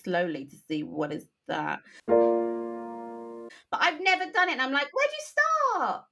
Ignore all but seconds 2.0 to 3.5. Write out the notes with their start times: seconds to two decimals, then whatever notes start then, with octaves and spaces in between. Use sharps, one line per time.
2.08 A#3 F4 A#4 D5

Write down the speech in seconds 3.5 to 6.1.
But I've never done it. And I'm like, where'd you start?